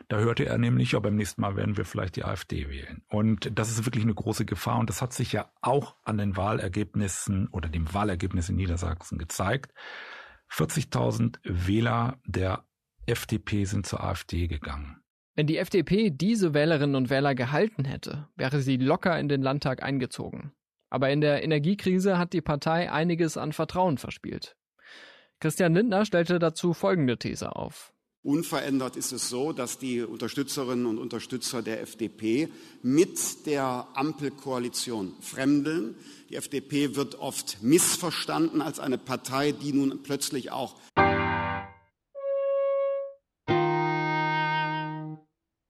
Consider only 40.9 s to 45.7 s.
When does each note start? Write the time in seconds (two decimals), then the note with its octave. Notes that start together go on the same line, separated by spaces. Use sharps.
40.97 E2 G2 G3 G5 D6 C7
42.17 C#5
43.48 D#3 D#4 F4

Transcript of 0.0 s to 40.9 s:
Da hörte er nämlich, ja, beim nächsten Mal werden wir vielleicht die AfD wählen. Und das ist wirklich eine große Gefahr und das hat sich ja auch an den Wahlergebnissen oder dem Wahlergebnis in Niedersachsen gezeigt. 40.000 Wähler der FDP sind zur AfD gegangen. Wenn die FDP diese Wählerinnen und Wähler gehalten hätte, wäre sie locker in den Landtag eingezogen. Aber in der Energiekrise hat die Partei einiges an Vertrauen verspielt. Christian Lindner stellte dazu folgende These auf. Unverändert ist es so, dass die Unterstützerinnen und Unterstützer der FDP mit der Ampelkoalition fremdeln. Die FDP wird oft missverstanden als eine Partei, die nun plötzlich auch